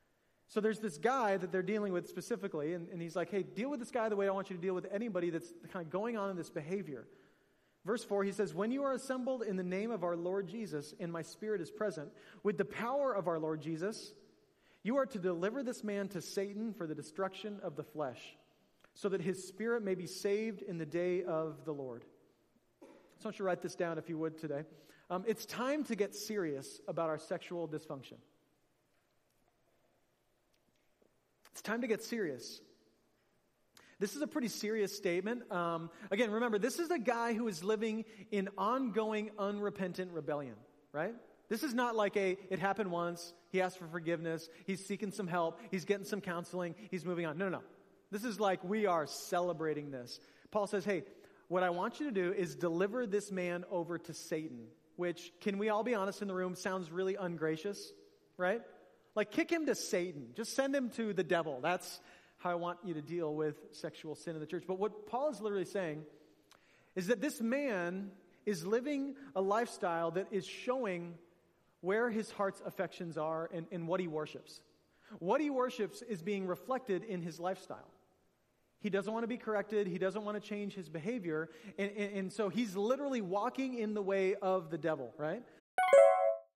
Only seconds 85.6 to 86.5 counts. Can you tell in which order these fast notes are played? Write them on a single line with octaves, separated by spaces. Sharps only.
F#5 C#6 C6 C#5 E5